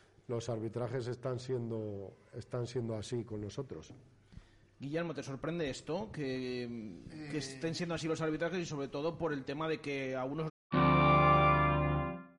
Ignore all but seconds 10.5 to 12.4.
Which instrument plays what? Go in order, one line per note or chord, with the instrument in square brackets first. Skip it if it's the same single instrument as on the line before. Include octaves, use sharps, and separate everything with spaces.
[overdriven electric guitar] D2 [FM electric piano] F3 C4 [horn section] G3 F4 [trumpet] D6